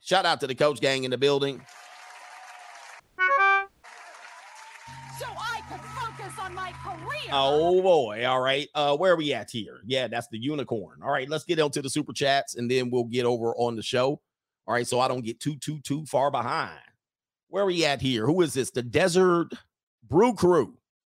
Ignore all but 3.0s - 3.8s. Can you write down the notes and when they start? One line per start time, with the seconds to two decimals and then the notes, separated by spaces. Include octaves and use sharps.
3.19 F#4
3.29 C#5
3.38 G4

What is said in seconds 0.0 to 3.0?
Shout out to the coach gang in the building.